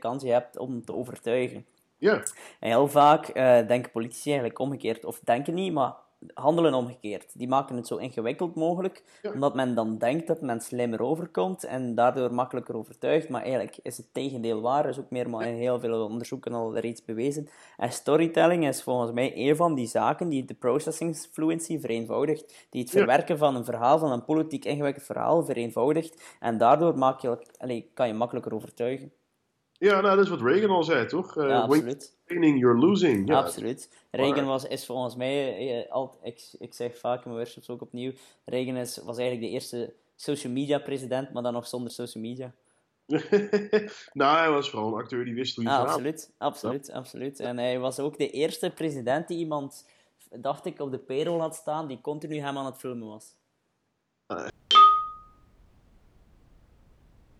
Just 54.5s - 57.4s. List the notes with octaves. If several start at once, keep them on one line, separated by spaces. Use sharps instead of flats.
D#6 G7